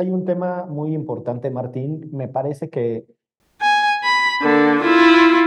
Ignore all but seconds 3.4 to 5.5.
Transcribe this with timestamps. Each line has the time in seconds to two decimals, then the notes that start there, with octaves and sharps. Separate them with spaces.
3.62 G#5
4.04 B5
4.42 D3 A#3
4.82 E4 F4